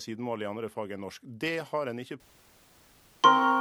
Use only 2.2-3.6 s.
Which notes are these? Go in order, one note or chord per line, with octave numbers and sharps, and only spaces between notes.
C4 A#4 C6 C#6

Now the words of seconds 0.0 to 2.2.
av sidemål i andre fag enn norsk. Det har en ikke